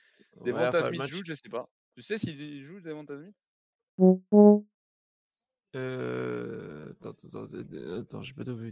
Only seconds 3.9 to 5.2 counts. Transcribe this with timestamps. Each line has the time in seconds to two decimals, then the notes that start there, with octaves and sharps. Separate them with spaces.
4.00 F#3
4.33 G#3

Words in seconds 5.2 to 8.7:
Euh... Attends, attends, attends, attends, j'ai pas tout vu.